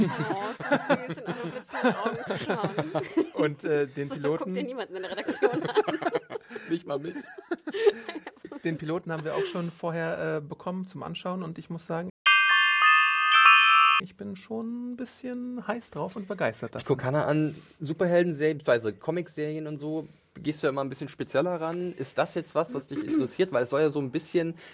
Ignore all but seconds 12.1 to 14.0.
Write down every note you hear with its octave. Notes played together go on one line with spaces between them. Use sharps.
D6 G6 C7 D#7 F7 G7
C#6 D6 A6
D#6 A6 E7
E6 G6 D7 E7 G7
C#6 D6 E6 D#7 F7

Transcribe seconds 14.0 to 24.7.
ich bin schon ein bisschen heiß drauf und begeistert Ich davon. gucke Hannah an, Superhelden-Serien, beziehungsweise Comic-Serien und so. Gehst du ja immer ein bisschen spezieller ran. Ist das jetzt was, was dich interessiert? Weil es soll ja so ein bisschen,